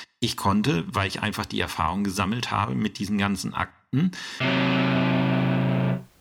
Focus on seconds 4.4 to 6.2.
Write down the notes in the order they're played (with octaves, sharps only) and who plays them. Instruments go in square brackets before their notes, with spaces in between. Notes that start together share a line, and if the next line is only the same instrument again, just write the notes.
[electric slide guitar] C3 F#3